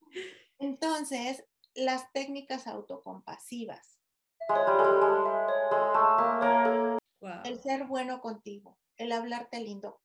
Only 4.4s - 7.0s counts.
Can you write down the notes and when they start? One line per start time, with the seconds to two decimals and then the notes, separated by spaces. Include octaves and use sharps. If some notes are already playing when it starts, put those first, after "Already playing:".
Already playing: E5
4.49 G#3
4.56 C#5
4.67 G3
4.79 G#3 A4
4.84 G3
5.01 G#3 A5
5.26 E5
5.48 C#5
5.71 G#3 A4
5.94 A3 A5
6.18 A#3 E5
6.41 A#3 C#5
6.65 A4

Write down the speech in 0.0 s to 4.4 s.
entonces, las técnicas autocompasivas